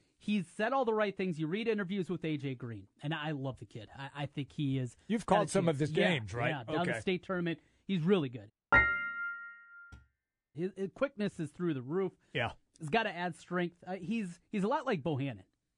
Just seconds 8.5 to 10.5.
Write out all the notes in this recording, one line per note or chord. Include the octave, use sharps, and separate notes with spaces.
F6 A#6 C7